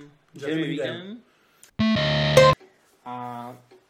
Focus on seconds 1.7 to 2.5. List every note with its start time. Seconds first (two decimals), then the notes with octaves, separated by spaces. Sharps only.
1.80 A3
1.96 D2 D#5
2.37 C5